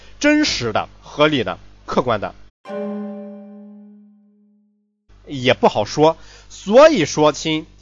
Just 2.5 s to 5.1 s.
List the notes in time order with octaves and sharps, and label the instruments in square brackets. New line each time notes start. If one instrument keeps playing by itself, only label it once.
[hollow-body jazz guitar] G#3 D5 F5 G5 C6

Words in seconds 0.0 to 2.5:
真实的、合理的、客观的，